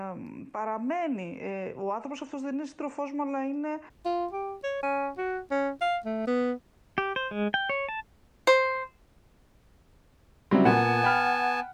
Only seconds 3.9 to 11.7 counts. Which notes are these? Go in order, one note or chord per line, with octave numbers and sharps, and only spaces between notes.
F4
G4
C#5
C#4
F#4
C#4
F5
A3
B3
G4
C5
G#3
G5
C#5
A5
C5
C#3 F#3 G3 C4 E4
A#2 B3 F#5 G#5 A5
G5 B5 F6